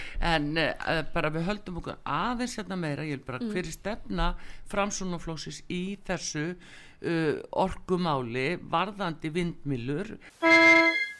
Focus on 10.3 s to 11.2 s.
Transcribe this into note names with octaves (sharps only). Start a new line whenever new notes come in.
E4 G#6 C7